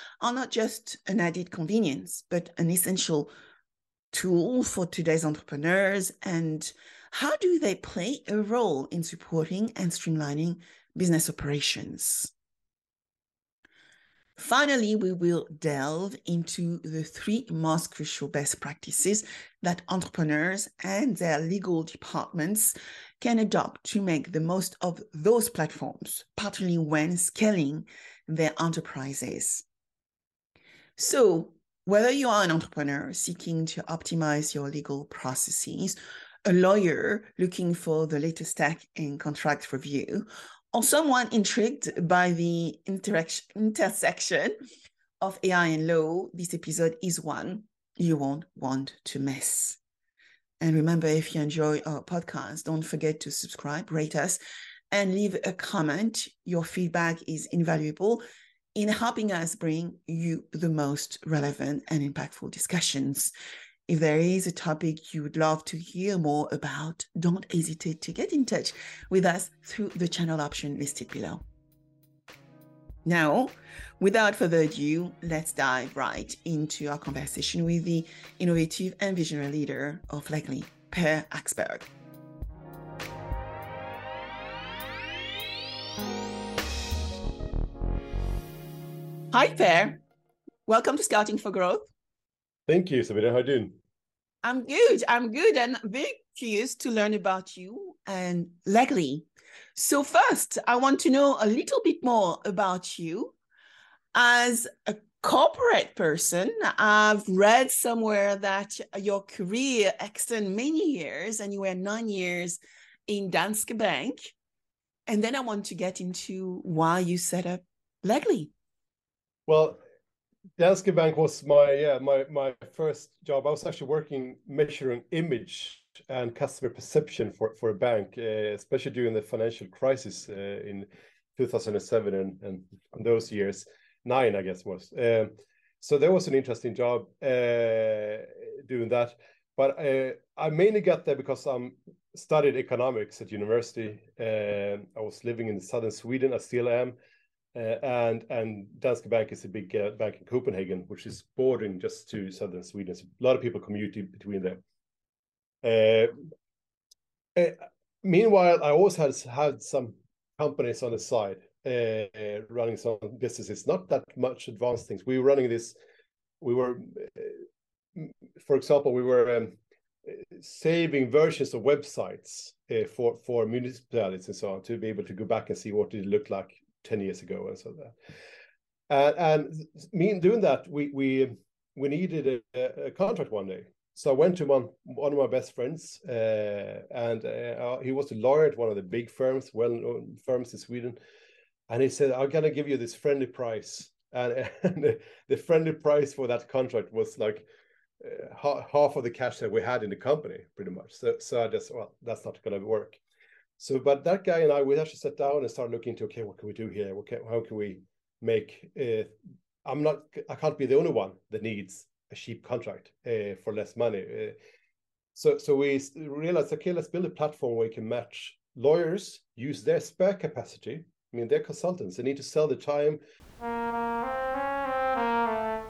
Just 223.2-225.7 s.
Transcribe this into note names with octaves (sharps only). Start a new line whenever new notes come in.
A#3
A#3
C4
C#4
C4
A#3
A3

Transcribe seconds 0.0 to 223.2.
are not just an added convenience, but an essential tool for today's entrepreneurs and how do they play a role in supporting and streamlining business operations. Finally, we will delve into the three most crucial best practices that entrepreneurs and their legal departments can adopt to make the most of those platforms, particularly when scaling their enterprises. So, whether you are an entrepreneur seeking to optimize your legal processes, a lawyer looking for the latest tech in contract review, or someone intrigued by the intersection of AI and law, this episode is one you won't want to miss. And remember, if you enjoy our podcast, don't forget to subscribe, rate us, and leave a comment. Your feedback is invaluable in helping us bring you the most relevant and impactful discussions. If there is a topic you would love to hear more about, don't hesitate to get in touch with us through the channel option listed below. Now, without further ado, let's dive right into our conversation with the innovative and visionary leader of Legly, Per Axberg. Hi, Per. Welcome to Scouting for Growth. Thank you, Sabina. How are you doing? I'm good. I'm good and very curious to learn about you and Legly. So first, I want to know a little bit more about you as a corporate person. I've read somewhere that your career extended many years and you were nine years in Danske Bank. And then I want to get into why you set up Legly. Well, Danske Bank was my yeah my my first job. I was actually working measuring image and customer perception for for a bank, uh, especially during the financial crisis uh, in 2007 and, and those years nine I guess was. Um, so there was an interesting job uh, doing that, but uh, I mainly got there because I studied economics at university. Um, I was living in southern Sweden. I still am uh, and and Danske Bank is a big uh, bank in Copenhagen, which is bordering just to southern Sweden. So a lot of people commute between them. Uh, uh, meanwhile, I always had had some companies on the side uh, running some businesses, not that much advanced things. We were running this. We were, uh, for example, we were um, saving versions of websites for for municipalities and so on to be able to go back and see what it looked like 10 years ago and so that. And, and me doing that, we we we needed a, a, contract one day. So I went to one one of my best friends, uh, and uh, he was a lawyer at one of the big firms, well-known firms in Sweden. And he said, "I'm gonna give you this friendly price and, and the, friendly price for that contract was like uh, half of the cash that we had in the company, pretty much. So, so I just well, that's not to work. So, but that guy and I, we actually sat down and started looking into okay, what can we do here? What can, how can we make? Uh, I'm not, I can't be the only one that needs a cheap contract uh, for less money. Uh, so, so we realized, okay, let's build a platform where we can match lawyers, use their spare capacity. I mean, they're consultants; they need to sell the time